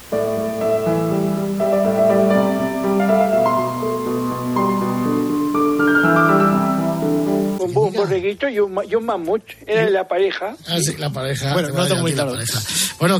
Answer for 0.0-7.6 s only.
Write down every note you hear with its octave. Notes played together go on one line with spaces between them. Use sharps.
A2 D5
A2
A2 E5
E3
G3
G3
G3 E5
D5
A2 E5
E5
G3 D5
C3 D5
C3
G3
F5
A3 E5
F5
B2 E5
C6
B2
A3
B2
B2
G3 C6
B2
D3
D3
D3 D6
D3 F6
G6
F6
E3 E6
D6
G3 E6
E6
C3
E3
D3
G3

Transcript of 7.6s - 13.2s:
un- un borreguito y un, y un mamut, era la pareja. Ah, sí, la pareja. Bueno, no tengo muy claro. Bueno,